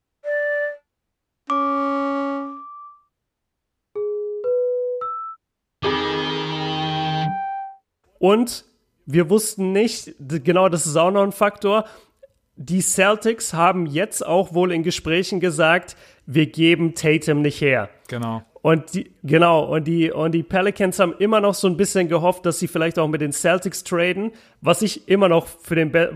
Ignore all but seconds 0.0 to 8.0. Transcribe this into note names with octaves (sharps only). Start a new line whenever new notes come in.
D5
C#4 D6
G#4
B4
E6
F2 D#3 G#4 D6
G5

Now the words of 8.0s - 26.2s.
Und wir wussten nicht, genau das ist auch noch ein Faktor, die Celtics haben jetzt auch wohl in Gesprächen gesagt, wir geben Tatum nicht her. Genau. Und die, genau, und die, und die Pelicans haben immer noch so ein bisschen gehofft, dass sie vielleicht auch mit den Celtics traden, was ich immer noch für den, Be